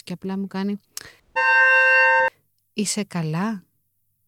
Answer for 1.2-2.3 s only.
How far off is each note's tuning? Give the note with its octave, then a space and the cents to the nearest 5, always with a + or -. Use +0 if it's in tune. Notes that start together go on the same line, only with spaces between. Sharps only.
C5 -5 A#5 -40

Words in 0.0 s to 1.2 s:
Και απλά μου κάνει,